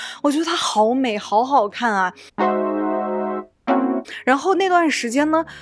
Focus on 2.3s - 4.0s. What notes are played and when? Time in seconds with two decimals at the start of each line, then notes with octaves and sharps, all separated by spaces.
2.38 G#3 D#4 F#4 C5 E5
3.67 A#3 C4 C#4 E4 F#4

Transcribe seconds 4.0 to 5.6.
然后那段时间呢，